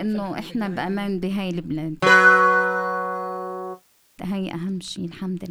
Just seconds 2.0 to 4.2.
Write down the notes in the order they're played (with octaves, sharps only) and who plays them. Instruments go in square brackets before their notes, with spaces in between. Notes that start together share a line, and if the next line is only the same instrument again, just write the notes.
[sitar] F#3 B4